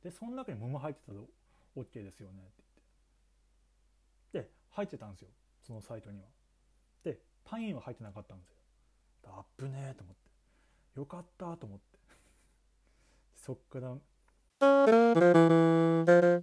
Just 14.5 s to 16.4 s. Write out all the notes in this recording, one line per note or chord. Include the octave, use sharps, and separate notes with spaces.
C#4
A3
A#3
E3
F3
E3
E3
F3
F3